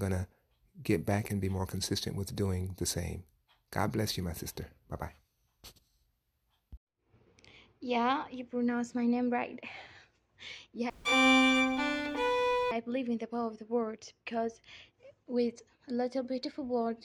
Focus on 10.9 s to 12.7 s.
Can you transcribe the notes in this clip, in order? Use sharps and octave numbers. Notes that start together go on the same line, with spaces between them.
C4 D6
D4
B4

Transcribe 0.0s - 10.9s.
going to get back and be more consistent with doing the same. God bless you, my sister. Bye bye. Yeah, you pronounced my name right. Yeah,